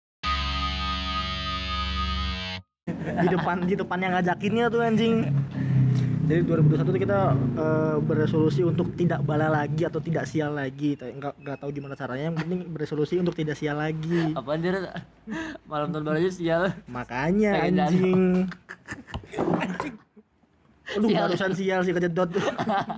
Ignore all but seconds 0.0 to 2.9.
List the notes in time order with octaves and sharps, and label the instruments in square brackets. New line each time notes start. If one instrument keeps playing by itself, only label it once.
[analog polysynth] C#2 D#6 [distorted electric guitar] F#2